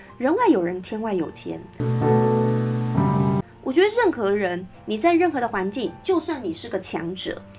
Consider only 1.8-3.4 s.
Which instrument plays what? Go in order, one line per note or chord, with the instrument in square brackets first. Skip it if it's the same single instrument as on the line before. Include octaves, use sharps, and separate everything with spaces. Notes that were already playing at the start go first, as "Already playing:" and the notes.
Already playing: [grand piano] B2 A3 D4 A4
B2 A3 D4 A4
F#2 C#3 G3